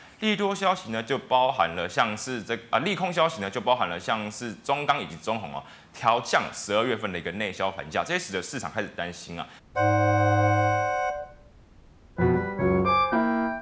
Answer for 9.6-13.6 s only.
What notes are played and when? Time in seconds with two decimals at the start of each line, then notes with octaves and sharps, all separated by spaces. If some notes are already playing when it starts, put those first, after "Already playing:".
9.76 G#2 C5 D5 F#5
12.18 F2 B2 B4
12.35 G3 B4
12.59 C#2 F#2 F#3 C#5
12.85 C5 G#5 D6
13.12 A#3 E4 G5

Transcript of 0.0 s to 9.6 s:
利多消息呢，就包含了像是这啊，利空消息呢，就包含了像是中钢以及中红哦，调降十二月份的一个内销盘价，这也使得市场开始担心啊。